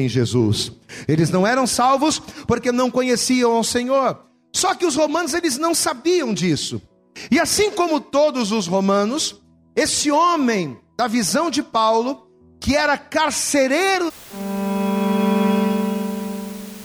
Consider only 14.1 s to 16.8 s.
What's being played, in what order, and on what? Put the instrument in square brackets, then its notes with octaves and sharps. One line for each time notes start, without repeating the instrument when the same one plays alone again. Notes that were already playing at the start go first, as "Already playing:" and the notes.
[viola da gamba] G3 A3